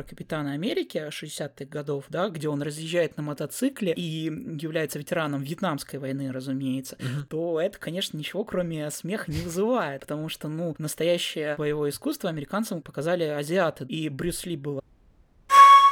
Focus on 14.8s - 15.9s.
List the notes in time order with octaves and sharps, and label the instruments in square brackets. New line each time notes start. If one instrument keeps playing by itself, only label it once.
[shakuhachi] C#6